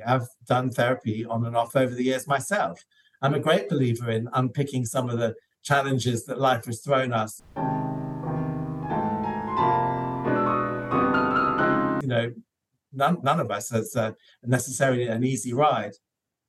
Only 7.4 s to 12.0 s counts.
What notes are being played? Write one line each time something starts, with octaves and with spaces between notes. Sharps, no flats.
C3 D#3 G#3 C#4 G5 A5
E2 C3 D#3
G#5
G#2 E3 A3 G5 A5
G#5 A#5
C6
F2 C3 F3 A#3 A5 B5
B2 G#3 B3 D4
E6
C#6 D#6
F2 D3 G3 B3 C#6 D#6
D#6 F6
E6
D#6 F6
C#3 F3 G#3 C4 D#4 E6 F#6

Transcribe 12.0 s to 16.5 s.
You know, none, none of us has uh, necessarily an easy ride.